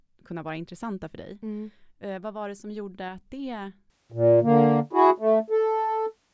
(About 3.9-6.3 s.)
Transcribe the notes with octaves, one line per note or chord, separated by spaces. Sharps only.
A#2
D3 A#3
E4 F#4 G#4
A3
A4